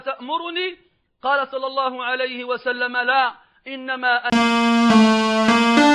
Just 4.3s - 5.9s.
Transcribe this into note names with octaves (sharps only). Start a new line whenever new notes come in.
A#3
A3
A#3
D4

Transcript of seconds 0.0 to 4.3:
أتأمرني؟ قال صلى الله عليه وسلم لا إنما